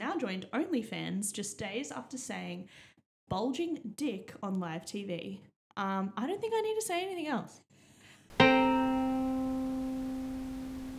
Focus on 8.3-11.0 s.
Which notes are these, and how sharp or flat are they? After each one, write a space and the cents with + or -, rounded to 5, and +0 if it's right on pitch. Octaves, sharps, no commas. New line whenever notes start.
C4 +0 G5 +0 A#5 +0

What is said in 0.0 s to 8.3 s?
now joined OnlyFans just days after saying bulging dick on live TV. Um, I don't think I need to say anything else.